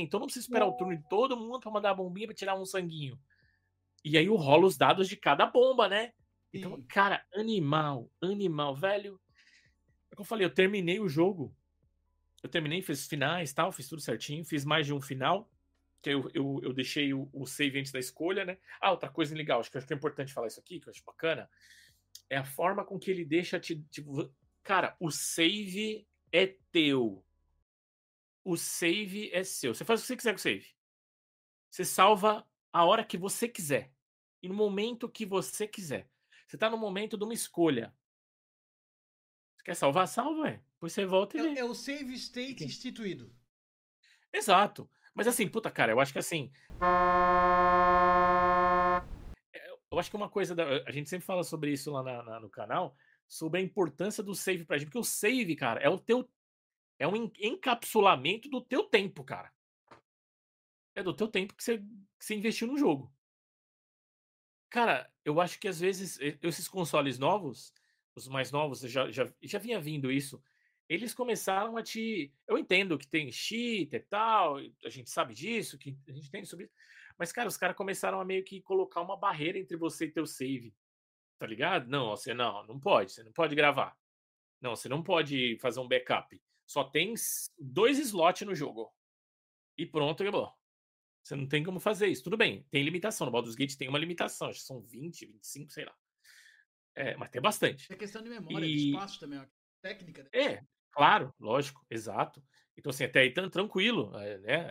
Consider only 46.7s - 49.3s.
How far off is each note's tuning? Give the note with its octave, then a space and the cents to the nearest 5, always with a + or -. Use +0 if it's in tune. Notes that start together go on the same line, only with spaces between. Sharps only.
F#3 -40 F4 +25